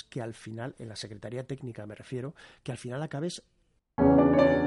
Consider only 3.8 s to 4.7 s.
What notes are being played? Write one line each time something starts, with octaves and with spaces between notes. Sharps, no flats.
E2 C#3 E3 C#4 C#5
D4 D5
C#5
D4 D5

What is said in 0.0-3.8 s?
que al final, en la Secretaría Técnica me refiero, que al final acabes